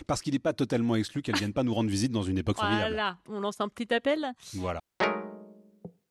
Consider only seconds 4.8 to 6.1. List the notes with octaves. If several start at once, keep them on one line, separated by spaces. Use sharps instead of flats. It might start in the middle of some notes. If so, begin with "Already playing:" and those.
F#3 G#3 A3 D#4 A#4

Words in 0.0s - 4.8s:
Parce qu'il n'est pas totalement exclu qu'elle vienne pas nous rendre visite dans une époque formidable. Voilà, on lance un petit appel. Voilà.